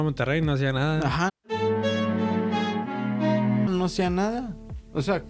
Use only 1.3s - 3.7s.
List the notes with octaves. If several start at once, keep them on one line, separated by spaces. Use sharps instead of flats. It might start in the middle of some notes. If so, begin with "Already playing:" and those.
G#2 F#3 A3 A4
C#5
A4
G#4
B2 G#3 C#4
D#4